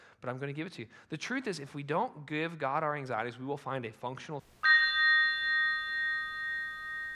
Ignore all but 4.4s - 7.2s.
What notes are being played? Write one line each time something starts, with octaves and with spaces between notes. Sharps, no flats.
D#6 G6 A#6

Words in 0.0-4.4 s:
But I'm going to give it to you. The truth is, if we don't give God our anxieties, we will find a functional